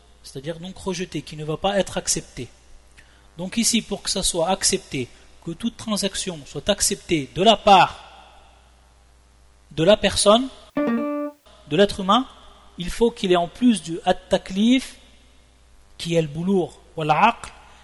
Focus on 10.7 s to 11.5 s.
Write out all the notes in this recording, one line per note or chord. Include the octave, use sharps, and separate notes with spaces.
D4
A#3
D4